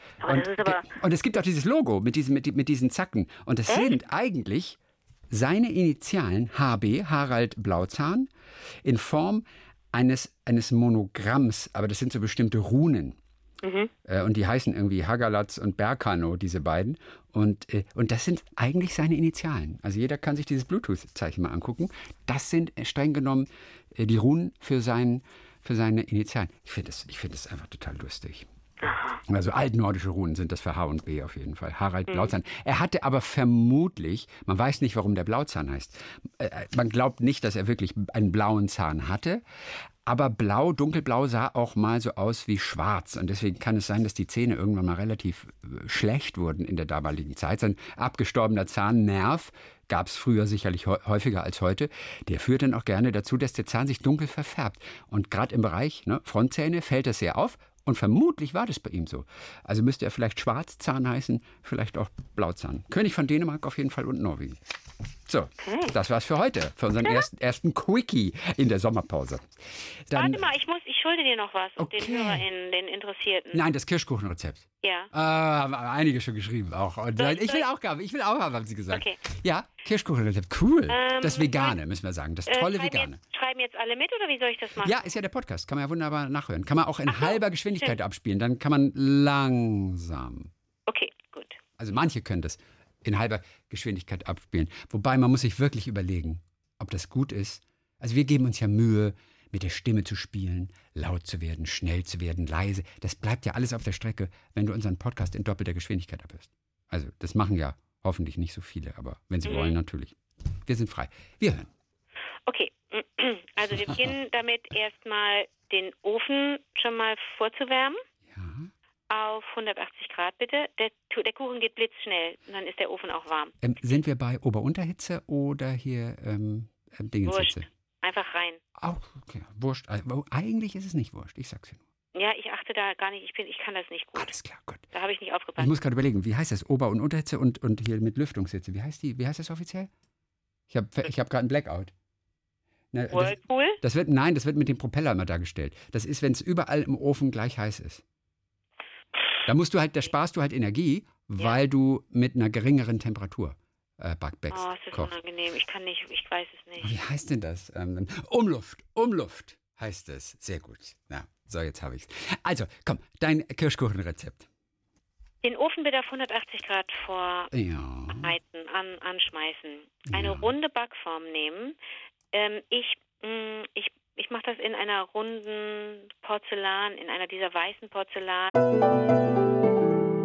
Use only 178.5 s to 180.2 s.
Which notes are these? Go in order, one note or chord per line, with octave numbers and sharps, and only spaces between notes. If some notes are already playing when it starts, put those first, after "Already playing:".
B2 B4 E5
A3
D5 G5
B2
B2 B4 E5
A3
G4
A3
G3 A4
E3 G4
A4
E3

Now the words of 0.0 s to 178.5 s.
Und, und es gibt auch dieses Logo mit diesen, mit, mit diesen Zacken. Und das sind eigentlich seine Initialen HB, Harald Blauzahn, in Form eines, eines Monogramms, aber das sind so bestimmte Runen. Mhm. Äh, und die heißen irgendwie Hagalatz und Berkano, diese beiden. Und, äh, und das sind eigentlich seine Initialen. Also jeder kann sich dieses Bluetooth-Zeichen mal angucken. Das sind streng genommen äh, die Runen für, sein, für seine Initialen. Ich finde es find einfach total lustig. Also altnordische Runen sind das für H und B auf jeden Fall. Harald mhm. Blauzahn. Er hatte aber vermutlich, man weiß nicht, warum der Blauzahn heißt. Man glaubt nicht, dass er wirklich einen blauen Zahn hatte, aber blau, dunkelblau sah auch mal so aus wie schwarz. Und deswegen kann es sein, dass die Zähne irgendwann mal relativ äh, schlecht wurden in der damaligen Zeit. Sein abgestorbener Zahnnerv gab es früher sicherlich häufiger als heute. Der führt dann auch gerne dazu, dass der Zahn sich dunkel verfärbt. Und gerade im Bereich ne, Frontzähne fällt das sehr auf. Und vermutlich war das bei ihm so. Also müsste er vielleicht Schwarzzahn heißen, vielleicht auch Blauzahn. König von Dänemark auf jeden Fall und Norwegen. So, okay. das war's für heute, für unseren ersten, ersten Quickie in der Sommerpause. Dann, Warte mal, ich muss, ich schulde dir noch was, okay. den HörerInnen, den Interessierten. Nein, das Kirschkuchenrezept. Ja. Äh, haben einige schon geschrieben auch. Und soll, ich will auch haben, ich will auch haben, haben sie gesagt. Okay. Ja, Kirschkuchenrezept, cool. Ähm, das Vegane, müssen wir sagen, das äh, tolle schreiben Vegane. Jetzt, schreiben jetzt alle mit oder wie soll ich das machen? Ja, ist ja der Podcast, kann man ja wunderbar nachhören. Kann man auch in Ach halber so, Geschwindigkeit stimmt. abspielen, dann kann man langsam. Okay, gut. Also manche können das in halber Geschwindigkeit abspielen. Wobei man muss sich wirklich überlegen, ob das gut ist. Also wir geben uns ja Mühe, mit der Stimme zu spielen, laut zu werden, schnell zu werden, leise. Das bleibt ja alles auf der Strecke, wenn du unseren Podcast in doppelter Geschwindigkeit abhörst. Also das machen ja hoffentlich nicht so viele, aber wenn sie mhm. wollen, natürlich. Wir sind frei. Wir hören. Okay, also wir beginnen damit erstmal den Ofen schon mal vorzuwärmen. Ja auf 180 Grad bitte. Der, der, Kuchen geht blitzschnell und dann ist der Ofen auch warm. Ähm, sind wir bei Ober-Unterhitze oder hier ähm, ähm Dingenshitze? Wurscht. Einfach rein. Auch, okay. Wurscht. Also, eigentlich ist es nicht wurscht, ich sag's dir nur. Ja, ich achte da gar nicht, ich, bin, ich kann das nicht gut. Alles klar, gut. Da habe ich nicht aufgepasst. Ich muss gerade überlegen, wie heißt das? Ober- und Unterhitze und, und hier mit Lüftungshitze. Wie heißt die? Wie heißt das offiziell? Ich habe ich hab gerade einen Blackout. Na, Whirlpool? Das, das wird, nein, das wird mit dem Propeller immer dargestellt. Das ist, wenn es überall im Ofen gleich heiß ist. Da musst du halt, da sparst du halt Energie, weil du mit einer geringeren Temperatur äh, backst. Oh, es ist kochst. unangenehm. Ich kann nicht, ich weiß es nicht. Wie heißt denn das? Ähm, Umluft, Umluft heißt es. Sehr gut. Ja, so, jetzt habe ich es. Also, komm, dein Kirschkuchenrezept. Den Ofen bitte auf 180 Grad vorbereiten, ja. an, anschmeißen. Eine ja. runde Backform nehmen. Ähm, ich, mh, mm, ich ich mache das in einer runden Porzellan, in einer dieser weißen